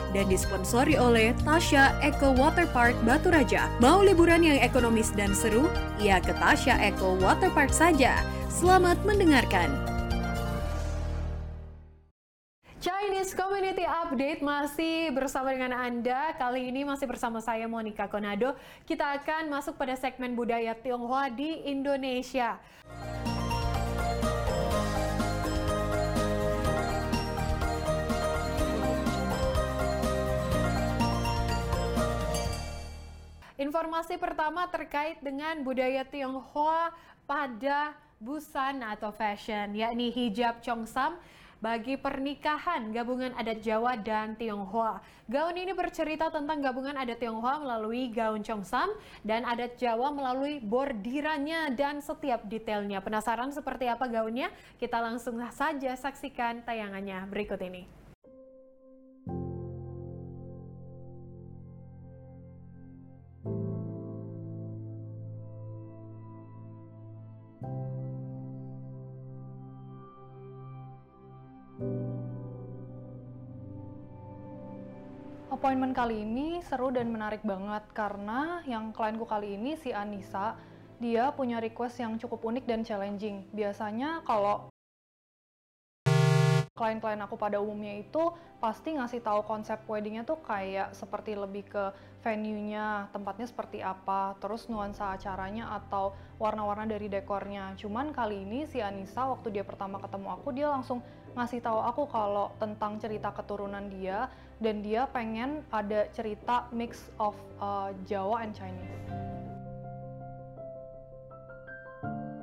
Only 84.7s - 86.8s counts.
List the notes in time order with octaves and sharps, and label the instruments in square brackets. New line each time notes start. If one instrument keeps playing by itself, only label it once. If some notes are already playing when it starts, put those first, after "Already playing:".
[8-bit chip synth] C3 D#3